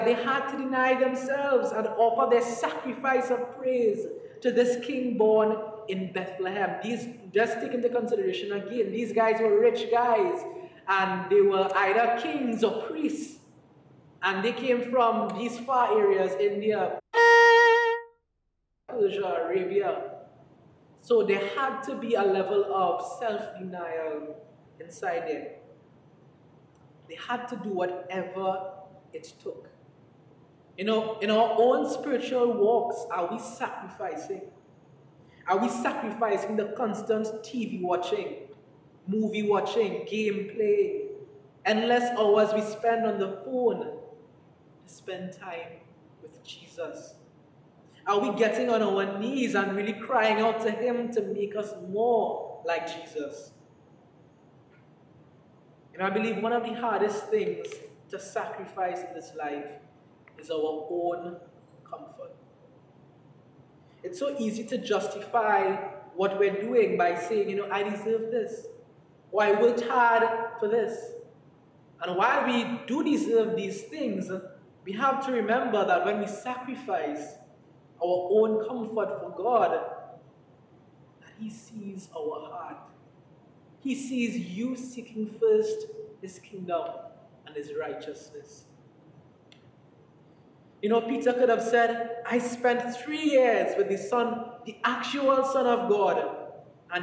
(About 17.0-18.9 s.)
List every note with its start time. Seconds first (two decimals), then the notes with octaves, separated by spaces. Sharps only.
17.15 A#4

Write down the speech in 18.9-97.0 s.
Persia, Arabia. So there had to be a level of self-denial inside them. They had to do whatever it took. You know, in our own spiritual walks, are we sacrificing? Are we sacrificing the constant TV watching, movie watching, game playing, endless hours we spend on the phone to spend time with Jesus? Are we getting on our knees and really crying out to Him to make us more like Jesus? And I believe one of the hardest things to sacrifice in this life is our own comfort. It's so easy to justify what we're doing by saying, you know, I deserve this, or I worked hard for this. And while we do deserve these things, we have to remember that when we sacrifice our own comfort for God, that He sees our heart. He sees you seeking first his kingdom and his righteousness. You know, Peter could have said, I spent three years with the Son, the actual Son of God, and